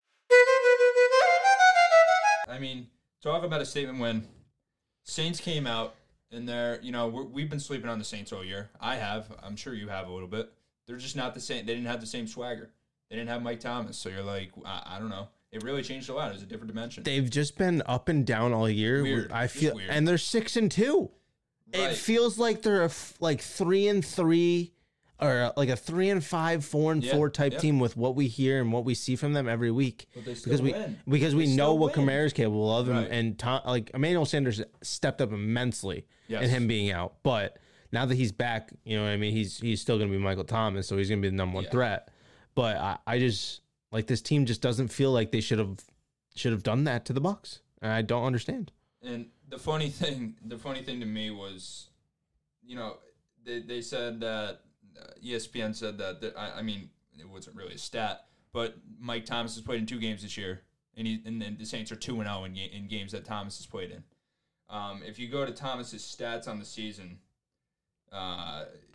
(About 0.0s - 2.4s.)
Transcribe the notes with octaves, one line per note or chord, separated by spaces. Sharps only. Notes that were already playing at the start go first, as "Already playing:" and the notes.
B4
C5
B4
B4
B4
C5
F#5
F5
G5
F#5
F5
E5
F#5
G#5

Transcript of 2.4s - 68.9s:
I mean, talk about a statement when Saints came out and they're you know we're, we've been sleeping on the Saints all year. I have. I'm sure you have a little bit. They're just not the same. They didn't have the same swagger. They didn't have Mike Thomas. So you're like, I, I don't know. It really changed a lot. It was a different dimension. They've just been up and down all year. Weird. I feel, weird. and they're six and two. Right. It feels like they're a f- like three and three, or like a three and five, four and Yeah, four type yeah. team with what we hear and what we see from them every week. But they still because we win. because we They know what win. Kamara's capable of, and, Right. and Tom, like Emmanuel Sanders stepped up immensely Yes. in him being out, but. Now that he's back, you know what I mean. He's he's still going to be Michael Thomas, so he's going to be the number one Yeah. threat. But I, I just like this team just doesn't feel like they should have should have done that to the Bucs. And I don't understand. And the funny thing, the funny thing to me was, you know, they, they said that uh, ESPN said that, that I, I mean, it wasn't really a stat, but Mike Thomas has played in two games this year, and he and then the Saints are two and zero in, ga- in games that Thomas has played in. Um, if you go to Thomas's stats on the season, uh,